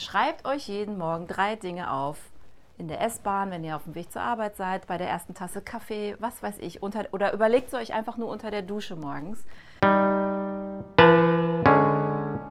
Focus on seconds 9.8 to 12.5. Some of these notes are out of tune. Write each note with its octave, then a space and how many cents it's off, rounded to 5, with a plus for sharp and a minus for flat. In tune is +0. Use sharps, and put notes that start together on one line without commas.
G3 +0 D#4 +0
E3 +40 B4 -25 A5 +5
D3 +10 G#3 +0 C#4 +0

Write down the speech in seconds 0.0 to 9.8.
Schreibt euch jeden Morgen drei Dinge auf, in der S-Bahn, wenn ihr auf dem Weg zur Arbeit seid, bei der ersten Tasse Kaffee, was weiß ich, unter, oder überlegt es euch einfach nur unter der Dusche morgens.